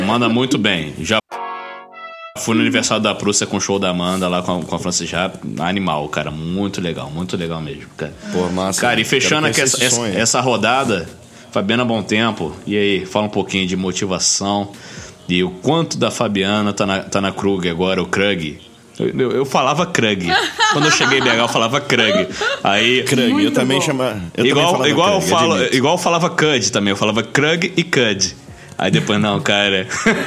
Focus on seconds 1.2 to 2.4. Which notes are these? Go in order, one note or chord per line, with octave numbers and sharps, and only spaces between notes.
C#3 F#3 A#3 E4 F4 C#5
E5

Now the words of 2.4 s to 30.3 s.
fui no aniversário da Prússia com o show da Amanda lá com a, com a Francis Já. Animal, cara. Muito legal, muito legal mesmo, cara. Pô, massa. Cara, e fechando aqui essa, essa, essa rodada, Fabiana Bom Tempo. E aí, fala um pouquinho de motivação e o quanto da Fabiana tá na, tá na Krug agora, o Krug eu, eu, falava Krug. Quando eu cheguei em BH, eu falava Krug. Aí. Krug, eu também chamava. igual, igual, Krug, eu falo, igual eu falava Cud também. Eu falava Krug e Cud. Aí depois, não, cara.